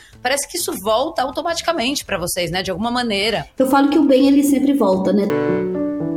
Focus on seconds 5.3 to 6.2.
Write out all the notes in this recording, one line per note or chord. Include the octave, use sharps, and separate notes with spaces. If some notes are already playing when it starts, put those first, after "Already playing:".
Already playing: B2 D3
F#3
D4
E3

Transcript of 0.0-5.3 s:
parece que isso volta automaticamente para vocês, né, de alguma maneira. Eu falo que o bem ele sempre volta, né?